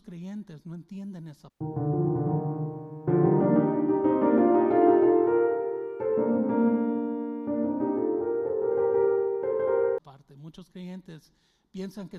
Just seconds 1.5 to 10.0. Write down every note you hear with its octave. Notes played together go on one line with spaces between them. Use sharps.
D#3
D3
F3
D#3
D3
D#3
D3 F3
D#3 G3
D#4
A#3 D4
D#4 G4
D#4 G4
C4 D#4
A#3 D4
D4 F4
D#4 G4
F4 A4
A4
D#4 G4
F4 A4
G4 A#4
A4 C5
A#3 D4
A3 C4
A#3 D4
A#3 D4
C4 D#4
D#4 G4
F4 A4
G4 A#4
A4 C5
G4 A#4
C5
G4 A#4
G4 A#4
A4 C5
C5
G4 A#4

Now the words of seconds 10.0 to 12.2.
parte. Muchos creyentes piensan que